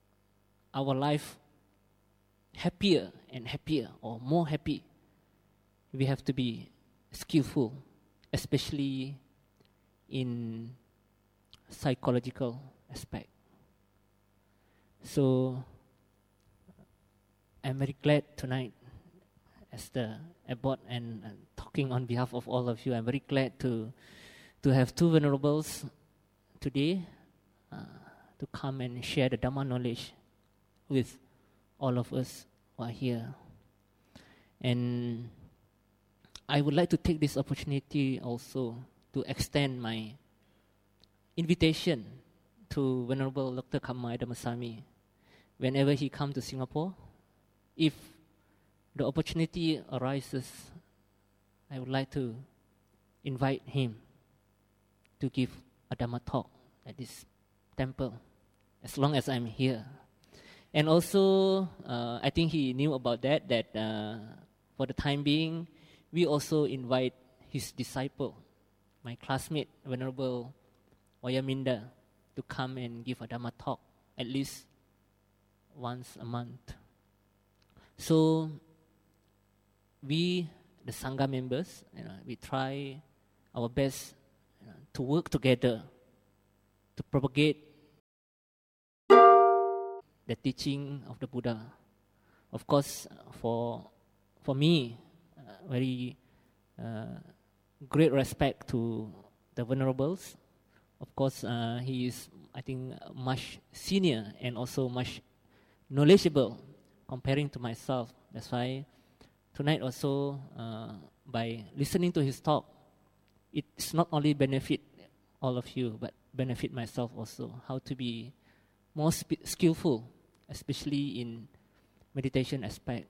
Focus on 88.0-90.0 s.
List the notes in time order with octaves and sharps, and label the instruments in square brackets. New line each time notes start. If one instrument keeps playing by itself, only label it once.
[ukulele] G4 A#4 F5